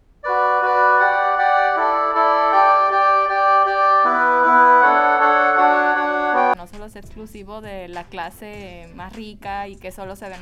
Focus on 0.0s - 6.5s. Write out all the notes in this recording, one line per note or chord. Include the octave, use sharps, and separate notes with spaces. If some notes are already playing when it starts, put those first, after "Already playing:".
F#4 B4 D5
F#4 B4 D5
G4 D5 F#5
G4 D5 F#5
E4 A4 D5
E4 A4 D5
G4 D5 G5
G4 D5 G5
G4 D5 G5
G4 D5 G5
B3 E4 B4
B3 E4 B4
D4 A4 C#5 F#5
D4 A4 C#5 F#5
D4 F#4 C#5 F#5
D4 F#4 C#5 F#5
B3 F#4 C#5 G5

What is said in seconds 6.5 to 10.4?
no solo es exclusivo de la clase más rica y que solo se ve en